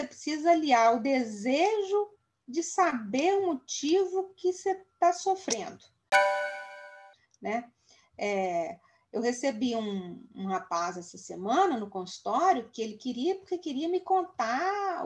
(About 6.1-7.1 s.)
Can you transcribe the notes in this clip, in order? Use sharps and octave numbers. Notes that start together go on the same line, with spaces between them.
D5 G5 B5 F#6 G6 C#7